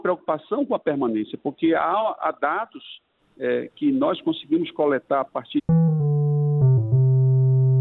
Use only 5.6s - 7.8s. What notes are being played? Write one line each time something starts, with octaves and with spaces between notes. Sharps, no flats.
E3
D#3
D3
C3
A2
C3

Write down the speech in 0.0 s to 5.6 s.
preocupação com a permanência, porque há, há dados é, que nós conseguimos coletar a partir